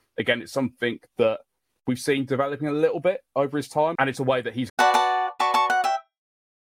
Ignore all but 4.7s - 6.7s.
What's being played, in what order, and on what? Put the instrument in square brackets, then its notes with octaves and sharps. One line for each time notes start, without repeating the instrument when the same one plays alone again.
[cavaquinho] F#4 B4 D5 F#5 A5
F#5 A5
F#4 B4 D5 A5 C#6
A5 C#6
F#5
E5 G5